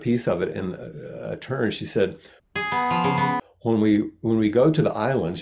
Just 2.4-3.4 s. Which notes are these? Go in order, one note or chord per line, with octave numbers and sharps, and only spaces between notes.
G#4
B3
F3
C#3
B3